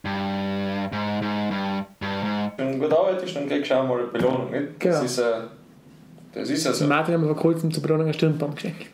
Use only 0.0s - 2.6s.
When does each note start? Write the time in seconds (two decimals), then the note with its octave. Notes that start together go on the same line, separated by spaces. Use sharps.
0.05 G2
0.92 G#2
1.22 G#2
1.51 G2
2.02 G2
2.24 G#2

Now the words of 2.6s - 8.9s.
wenn du gut arbeitest, dann kriegst du auch mal eine Belohnung. Nicht? Das, Genau. ist, äh, das ist ja so. Martin haben wir vor kurzem zur Belohnung ein Stirnband geschenkt.